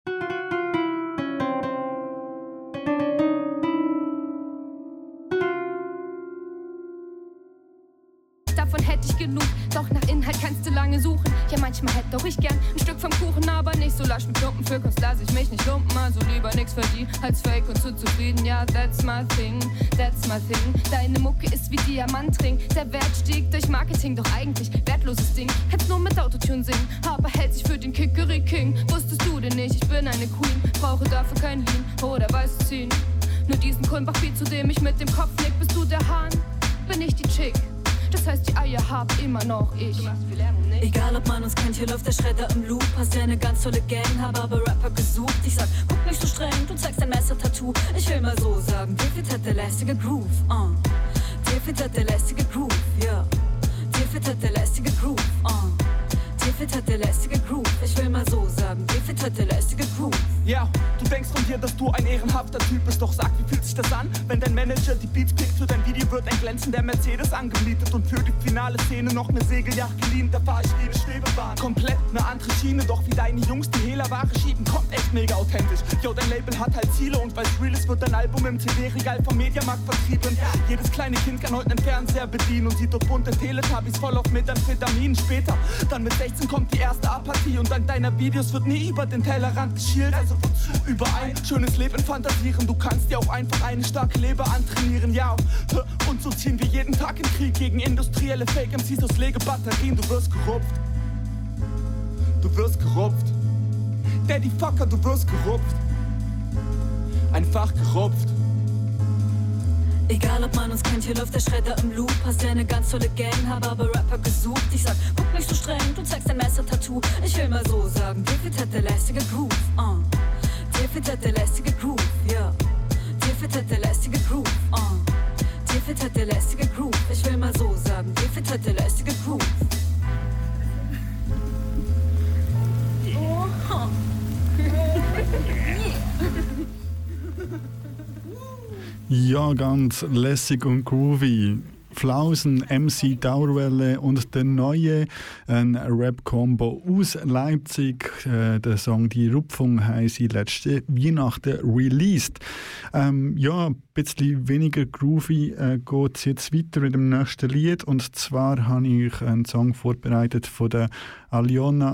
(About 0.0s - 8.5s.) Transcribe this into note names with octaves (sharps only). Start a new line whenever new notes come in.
F#4
F4
F#4
F4
E4
C#4
C4
C4
C#4
D4
C#4
D#4
E4
F#4
F4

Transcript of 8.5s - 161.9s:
davon hätte ich genug. Doch nach Inhalt kannst du lange suchen. Ja, manchmal hätte auch ich gern ein Stück vom Kuchen, aber nicht so laschen Klumpen. Für Kunst lass ich mich nicht lumpen, also lieber nix verdienen als Fake und zu zufrieden. Ja, that's my thing, that's my thing. Deine Mucke ist wie Diamantring, der Wert stieg durch Marketing, doch eigentlich wertloses Ding. Kannst nur mit Autotune singen, aber hält sich für den Kickery King. Wusstest du denn nicht, ich bin eine Queen, brauche dafür kein Lean oder weiß ziehen. Nur diesen Kulmbach-Beat, zu dem ich mit dem Kopf nick. Bist du der Hahn? Bin ich die Chick? Das heißt, die Eier hab immer noch ich. Egal ob man uns kennt, hier läuft der Schredder im Loop. Hast ja eine ganz tolle Gang, hab aber Rapper gesucht. Ich sag, guck nicht so streng, du zeigst dein Messer-Tattoo. Ich will mal so sagen, dir fehlt halt der lästige Groove. Uh. Dir fehlt halt der lästige Groove, ja. Yeah. Fehlt halt der lästige Groove, uh. Fehlt halt der lästige Groove. Ich will mal so sagen, fehlt halt der lästige Groove. Ja, du denkst von dir, dass du ein ehrenhafter Typ bist. Doch sag, wie fühlt sich das an, wenn dein Manager die Beats pickt? Für dein Video wird ein glänzender Mercedes angemietet. Und für die finale Szene noch eine Segelyacht geliehen. Da fahr ich eine Schwebebahn. Komplett eine andere Schiene. Doch wie deine Jungs die Hehlerware schieben, kommt echt mega authentisch. Jo, dein Label hat halt Ziele. Und weil's real ist, wird dein Album im CD-Regal vom Mediamarkt vertrieben. Jedes kleine Kind kann heute einen Fernseher bedienen. Und sieht dort bunte Teletubbies voll auf Methamphetamin. Später, dann mit 16 kommt die erste Apathie. Und dank deiner Videos wird nie über den Tellerrand geschielt. Also über ein schönes Leben fantasieren. Du kannst dir auch einfach eine starke Leber antrainieren, ja. Und so ziehen wir jeden Tag in Krieg gegen industrielle Fake MCs aus Legebatterien. Du wirst gerupft. Du wirst gerupft. Daddy Fucker, du wirst gerupft. Einfach gerupft. Egal ob man uns kennt, hier läuft der Schredder im Loop. Hast ja eine ganz tolle Gang, hab aber Rapper gesucht. Ich sag, guck nicht so streng, du zeigst dein Messer-Tattoo. Ich will mal so sagen, fehlt halt der lästige Groove. Uh. Fehlt halt der lästige Groove, ja. Yeah. Dir fehlt halt der lästige Groove, uh. Dir fehlt halt der lästige Groove. Ich will mal so sagen, dir fehlt halt der lästige Groove. Oh. Ja, ganz lässig und groovy. Flausen, MC Dauerwelle und der neue ein Rap-Combo aus Leipzig. Äh, der Song Die Rupfung sie letzte Weihnachten released. Ähm, ja, bisschen weniger groovy äh, geht es jetzt weiter mit dem nächsten Lied. Und zwar habe ich einen Song vorbereitet von der Aliona